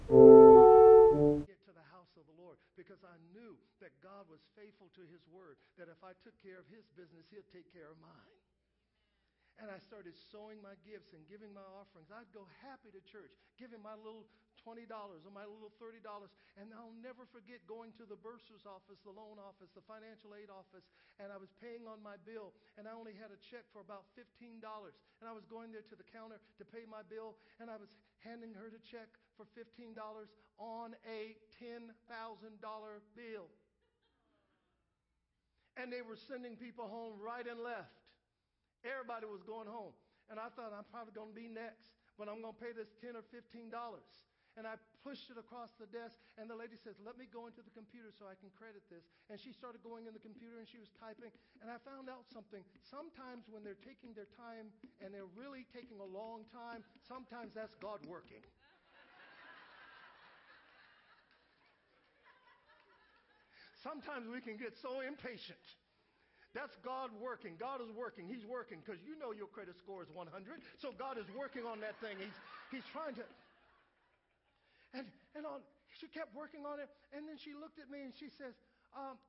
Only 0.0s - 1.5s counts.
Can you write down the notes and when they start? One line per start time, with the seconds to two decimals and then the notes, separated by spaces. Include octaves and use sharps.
0.11 C3 A4
0.54 F#4
1.12 D3